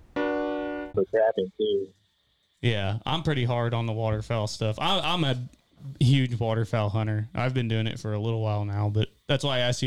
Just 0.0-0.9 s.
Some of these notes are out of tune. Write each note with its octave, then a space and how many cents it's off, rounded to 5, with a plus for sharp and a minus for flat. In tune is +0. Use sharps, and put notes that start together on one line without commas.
D4 +0 F#4 +0 B4 -45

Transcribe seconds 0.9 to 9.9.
for trapping too. Yeah, I'm pretty hard on the waterfowl stuff. I, I'm a huge waterfowl hunter. I've been doing it for a little while now, but that's why I asked you